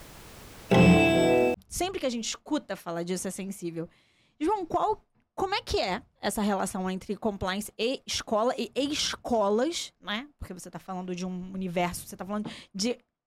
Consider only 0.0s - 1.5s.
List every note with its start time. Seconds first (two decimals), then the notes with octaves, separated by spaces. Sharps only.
0.72 B1 F2 D3 E4 E7
1.12 B2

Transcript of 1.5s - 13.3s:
Sempre que a gente escuta falar disso, é sensível. João, qual como é que é essa relação entre compliance e escola e, e escolas, né? Porque você está falando de um universo, você está falando de